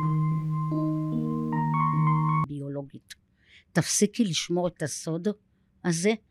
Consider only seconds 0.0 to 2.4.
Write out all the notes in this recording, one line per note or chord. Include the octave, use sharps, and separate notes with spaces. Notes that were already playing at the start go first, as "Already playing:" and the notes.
Already playing: D#3 C6
D#3
D#4
A#3
D#3 A#5
C#6
C6
D#3
C6
C#6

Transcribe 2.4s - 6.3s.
ביולוגית, תפסיקי לשמור את הסוד הזה,